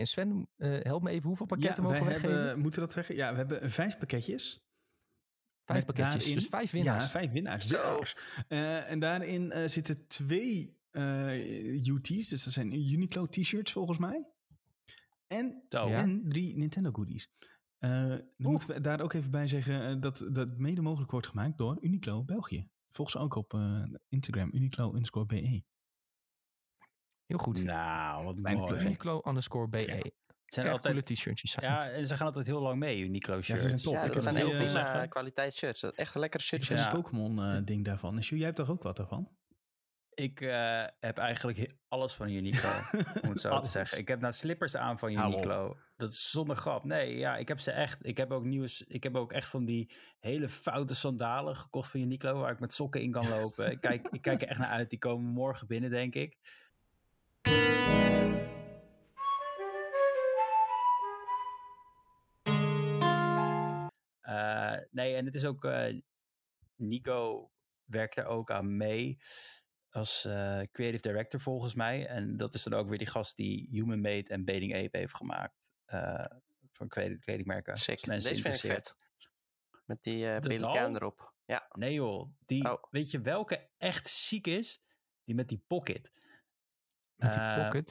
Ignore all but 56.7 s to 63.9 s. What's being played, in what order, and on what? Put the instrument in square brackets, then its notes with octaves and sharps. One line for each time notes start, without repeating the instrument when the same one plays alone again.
[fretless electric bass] A2 D#3 D4 [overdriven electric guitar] B3 [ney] A#4
[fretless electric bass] A#1 D#3 [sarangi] G#3 [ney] D5
[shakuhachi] C#6
D5
G4
D5
C#5
C5
A5
B5
G#4
B5
[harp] D3 [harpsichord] G#3
[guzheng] F4
[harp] F5 G#5 A5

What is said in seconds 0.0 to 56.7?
En Sven, uh, help me even, hoeveel pakketten ja, mogen we hebben, weggeven? Moeten we dat zeggen? Ja, we hebben vijf pakketjes. Vijf pakketjes, daarin, dus vijf winnaars. Ja, vijf winnaars. Uh, en daarin zitten twee UT's, dus dat zijn Uniqlo t-shirts volgens mij. En, ja. en drie Nintendo goodies. dan moeten we daar ook even bij zeggen dat dat mede mogelijk wordt gemaakt door Uniqlo België. Volg ze ook op Instagram, Uniqlo underscore BE. Heel goed. Nou, wat Mijn mooi. Uniqlo underscore BE. Het zijn altijd coole t-shirtjes. Ja, en ze gaan altijd heel lang mee, Uniqlo Ja, shirts. ze zijn top. Ja, ik dat heb zijn een echt veel, uh, kwaliteit shirts. Echt een lekkere vind Ja. het Pokémon uh, ding daarvan. En Sjoe, jij hebt toch ook wat daarvan? Ik uh, heb eigenlijk alles van Uniqlo, om het zo te zeggen. Ik heb nou slippers aan van Uniqlo. Dat is zonder grap. Nee, ja, ik heb ze echt. Ik heb ook nieuws. Ik heb ook echt van die hele foute sandalen gekocht van Uniqlo, waar ik met sokken in kan lopen. ik, kijk, ik kijk er echt naar uit. Die komen morgen binnen, denk ik.